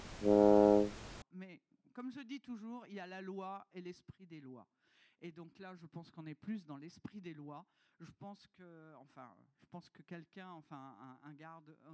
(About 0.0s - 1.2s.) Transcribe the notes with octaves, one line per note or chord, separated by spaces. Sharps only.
G#2